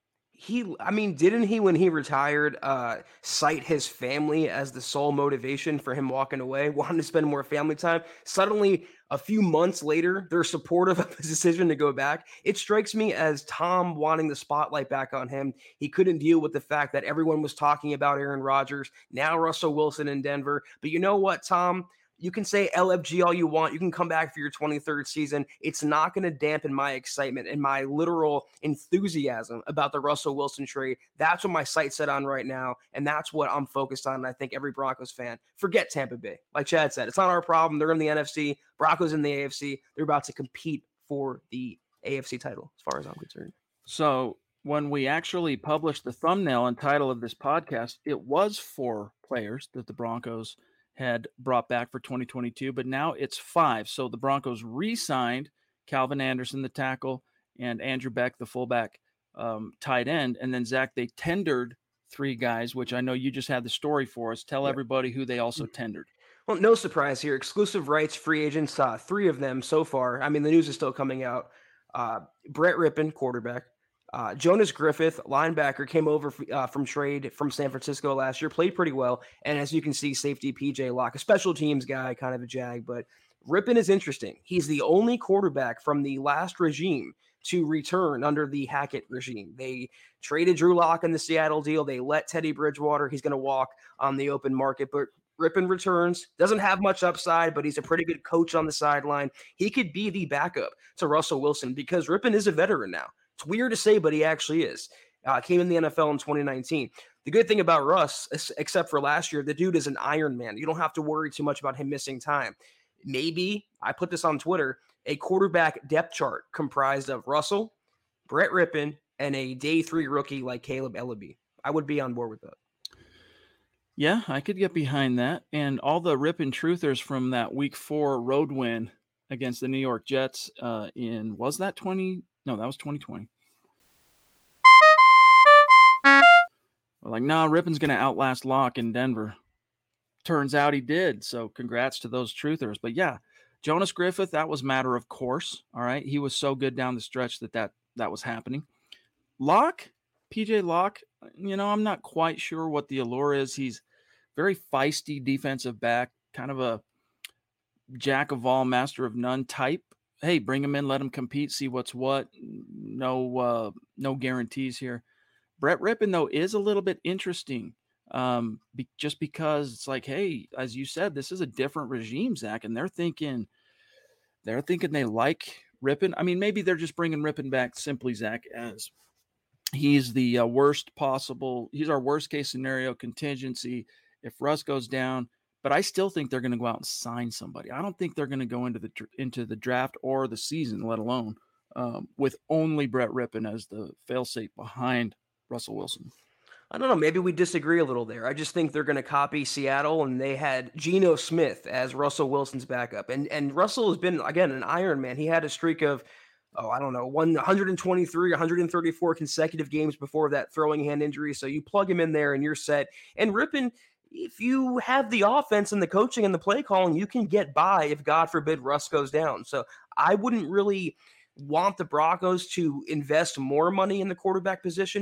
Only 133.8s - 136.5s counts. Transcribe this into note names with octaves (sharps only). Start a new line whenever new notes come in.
C6
D#5
C6
D5
C6
C#4
F5